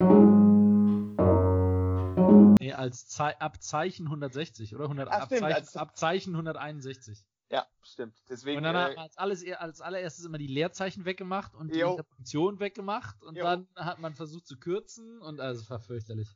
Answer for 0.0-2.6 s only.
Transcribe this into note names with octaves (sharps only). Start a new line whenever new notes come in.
F#3
G#2 G#3
F#2 F#3
F#3
G#2 G#3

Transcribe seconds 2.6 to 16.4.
Nee, als Zei ab Zeichen 160, oder? 100, Ach, ab, stimmt, Zeichen, als- ab Zeichen 161. Ja, stimmt. Deswegen Und dann hat äh, man als, alles, als allererstes immer die Leerzeichen weggemacht und die Jo. Interpunktion weggemacht und Jo. dann hat man versucht zu kürzen und also es war fürchterlich.